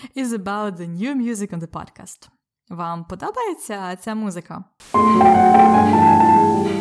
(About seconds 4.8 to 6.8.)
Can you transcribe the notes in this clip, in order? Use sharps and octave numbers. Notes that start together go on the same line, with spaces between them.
A3 C6
F#3
G5
F#3 F#5
A3 G5
G2 G#5
E3 A5
G#5
E3
A5
G#3
G3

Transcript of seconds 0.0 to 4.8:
is about the new music on the podcast. Вам подобається ця музика?